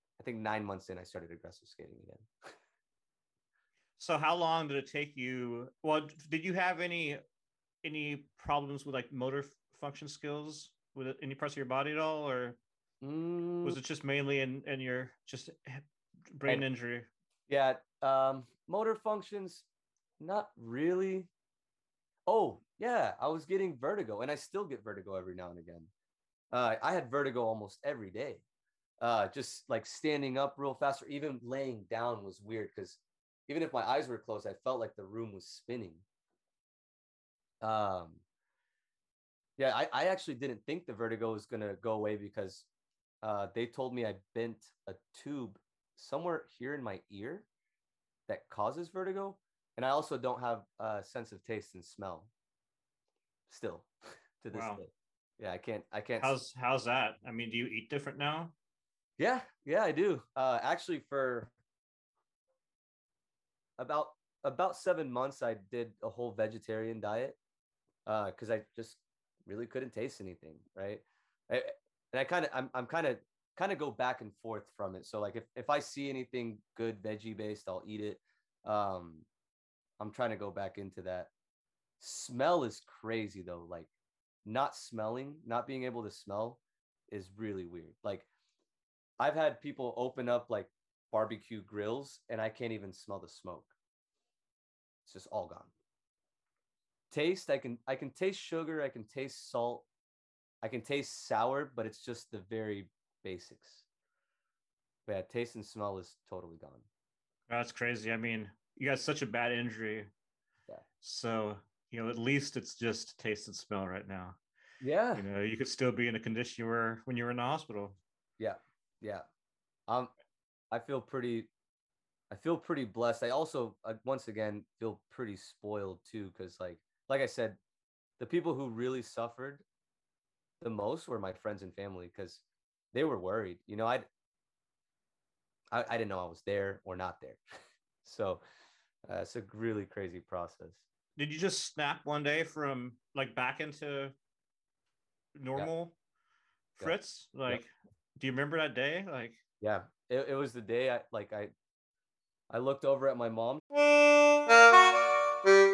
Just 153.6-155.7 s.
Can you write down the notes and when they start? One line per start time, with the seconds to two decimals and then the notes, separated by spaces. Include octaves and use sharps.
153.72 D4
154.49 A#3
154.72 F#4
154.93 D5
155.45 G3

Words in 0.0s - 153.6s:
I think nine months in I started aggressive skating again. so how long did it take you? Well, did you have any any problems with like motor function skills with any parts of your body at all, or mm. was it just mainly in in your just brain and, injury? Yeah, um, motor functions, not really. Oh yeah, I was getting vertigo, and I still get vertigo every now and again. Uh, I had vertigo almost every day. Uh, just like standing up real fast, or even laying down was weird because even if my eyes were closed, I felt like the room was spinning. Um, yeah, I, I actually didn't think the vertigo was gonna go away because uh, they told me I bent a tube somewhere here in my ear that causes vertigo, and I also don't have a sense of taste and smell. Still, to this wow. day, yeah, I can't. I can't. How's how's that? I mean, do you eat different now? Yeah, yeah, I do. Uh, actually, for about about seven months, I did a whole vegetarian diet because uh, I just really couldn't taste anything, right? I, and I kind of, I'm, I'm kind of, kind of go back and forth from it. So like, if if I see anything good veggie based, I'll eat it. Um, I'm trying to go back into that. Smell is crazy though. Like, not smelling, not being able to smell, is really weird. Like, I've had people open up like barbecue grills, and I can't even smell the smoke. It's just all gone. Taste i can i can taste sugar i can taste salt i can taste sour but it's just the very basics. But yeah taste and smell is totally gone. That's crazy. I mean you got such a bad injury. Yeah. So you know at least it's just taste and smell right now. Yeah. You know you could still be in a condition you were when you were in the hospital. Yeah. Yeah. Um i feel pretty i feel pretty blessed i also uh, once again feel pretty spoiled too because like like I said, the people who really suffered the most were my friends and family because they were worried. You know, I'd, I I didn't know I was there or not there, so uh, it's a really crazy process. Did you just snap one day from like back into normal yeah. Fritz? Yeah. Like, yeah. do you remember that day? Like, yeah, it, it was the day I like I I looked over at my mom.